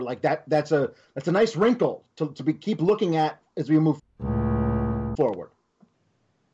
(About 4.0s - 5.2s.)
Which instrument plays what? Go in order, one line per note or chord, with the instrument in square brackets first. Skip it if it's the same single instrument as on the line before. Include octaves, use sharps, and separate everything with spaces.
[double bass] C#2 A2